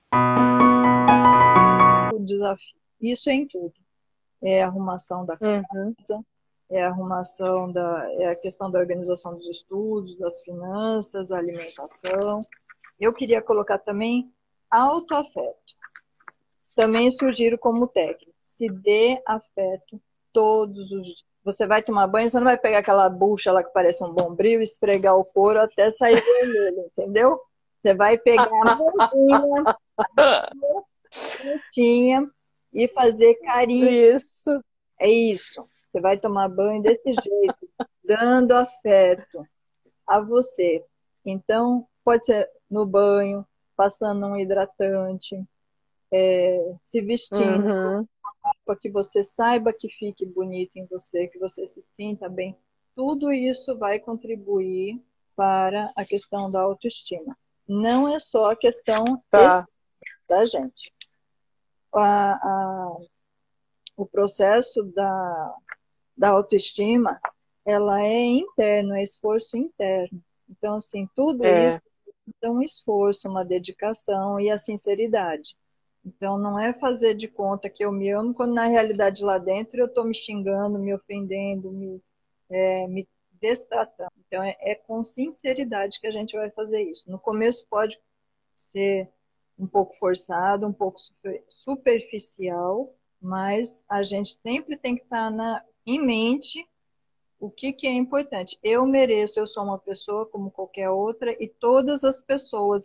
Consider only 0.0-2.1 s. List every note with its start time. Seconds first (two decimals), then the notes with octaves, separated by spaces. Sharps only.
0.13 B2 B5
0.37 B3
0.60 B3 C#6
0.84 B2 B5
1.08 B3 G#5
1.25 B5
1.33 B2
1.40 B5
1.56 F#3 C#6
1.80 B2 C#6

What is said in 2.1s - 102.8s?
o desafio. Isso é em tudo. É a arrumação da uhum. casa, uhum. é a arrumação da, é a questão da organização dos estudos, das finanças, alimentação. Eu queria colocar também autoafeto. Também sugiro como técnica, se dê afeto todos os dias você vai tomar banho, você não vai pegar aquela bucha lá que parece um bombril, esfregar o couro até sair vermelho, entendeu? Você vai pegar a mãozinha, bonitinha, e fazer carinho. Isso. É isso. Você vai tomar banho desse jeito, dando afeto a você. Então, pode ser no banho, passando um hidratante, é, se vestindo, uhum para que você saiba que fique bonito em você, que você se sinta bem. Tudo isso vai contribuir para a questão da autoestima. Não é só a questão tá. da gente. A, a, o processo da, da autoestima, ela é interno, é esforço interno. Então, assim, tudo é. isso um esforço, uma dedicação e a sinceridade. Então, não é fazer de conta que eu me amo, quando na realidade lá dentro eu estou me xingando, me ofendendo, me, é, me destratando. Então, é, é, com sinceridade que a gente vai fazer isso. No começo pode ser um pouco forçado, um pouco superficial, mas a gente sempre tem que estar na, em mente o que, que é importante. Eu mereço, eu sou uma pessoa como qualquer outra, e todas as pessoas,